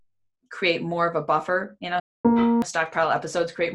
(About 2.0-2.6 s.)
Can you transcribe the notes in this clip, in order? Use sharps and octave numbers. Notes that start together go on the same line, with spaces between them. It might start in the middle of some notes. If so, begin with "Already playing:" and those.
A#3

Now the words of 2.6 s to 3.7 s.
stockpile episodes, create